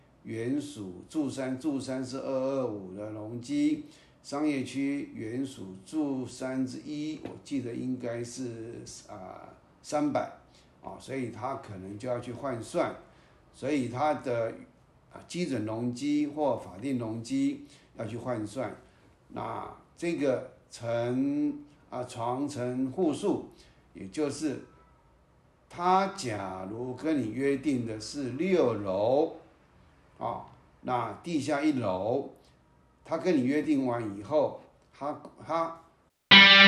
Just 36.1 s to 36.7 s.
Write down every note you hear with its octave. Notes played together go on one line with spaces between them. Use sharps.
G3